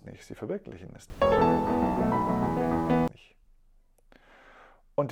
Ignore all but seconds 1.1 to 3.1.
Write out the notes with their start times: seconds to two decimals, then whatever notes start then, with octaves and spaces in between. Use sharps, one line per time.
1.21 E1 C#5
1.32 A4
1.37 E2 E3 B3 A5
1.52 E1
1.66 E2 E3 B3
1.82 B1
1.96 B2 F#3 A3
2.12 B1 B5
2.27 B2 F#3 A3
2.42 E2
2.57 E3 B3
2.71 E2
2.86 E3 B3